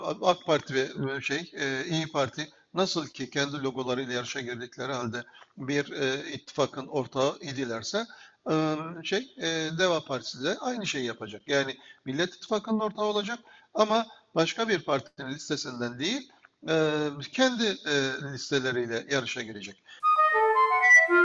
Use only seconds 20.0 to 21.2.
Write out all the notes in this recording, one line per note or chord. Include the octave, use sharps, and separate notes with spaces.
D#6
D#5
A4
C6
F#5
B6
E5
F4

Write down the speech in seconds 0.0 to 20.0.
AK Parti ve şey e, İyi Parti nasıl ki kendi logolarıyla yarışa girdikleri halde bir e, ittifakın ortağı idilerse e, şey e, Deva Partisi de aynı şeyi yapacak. Yani Millet İttifakı'nın ortağı olacak ama başka bir partinin listesinden değil e, kendi e, listeleriyle yarışa girecek.